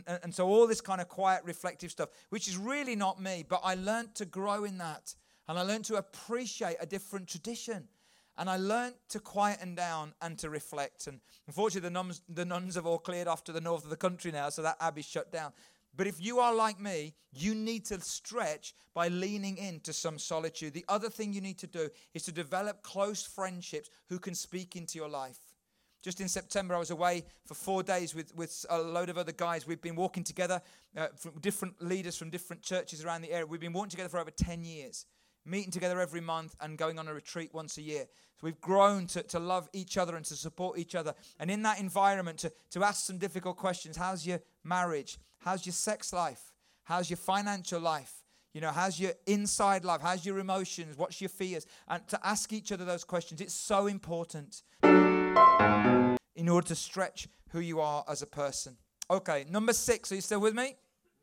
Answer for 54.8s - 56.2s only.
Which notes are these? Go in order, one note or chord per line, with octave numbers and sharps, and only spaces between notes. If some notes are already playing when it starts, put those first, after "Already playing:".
F#3 D4 A4
E5 C6
G#2
B2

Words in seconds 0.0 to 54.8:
And, and so all this kind of quiet, reflective stuff, which is really not me. But I learned to grow in that. And I learned to appreciate a different tradition. And I learned to quieten down and to reflect. And unfortunately, the nuns, the nuns have all cleared off to the north of the country now, so that abbey's shut down. But if you are like me, you need to stretch by leaning into some solitude. The other thing you need to do is to develop close friendships who can speak into your life. Just in September, I was away for four days with, with a load of other guys. We've been walking together, uh, from different leaders from different churches around the area. We've been walking together for over 10 years meeting together every month and going on a retreat once a year. So we've grown to, to love each other and to support each other. And in that environment, to, to ask some difficult questions how's your marriage? How's your sex life? How's your financial life? You know, how's your inside life? How's your emotions? What's your fears? And to ask each other those questions, it's so important